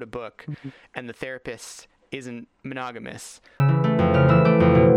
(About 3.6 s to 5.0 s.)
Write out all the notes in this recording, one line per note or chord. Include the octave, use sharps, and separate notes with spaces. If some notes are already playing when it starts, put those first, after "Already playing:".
Already playing: C#3 E6
E3
A3
F2
C#3 F6
E3 E6
A3 D6
F2
B2